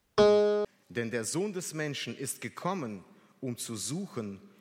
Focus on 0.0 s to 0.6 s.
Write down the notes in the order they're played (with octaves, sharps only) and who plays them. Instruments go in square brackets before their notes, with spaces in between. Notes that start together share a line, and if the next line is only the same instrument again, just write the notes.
[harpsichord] G#3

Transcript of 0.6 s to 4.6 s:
Denn der Sohn des Menschen ist gekommen, um zu suchen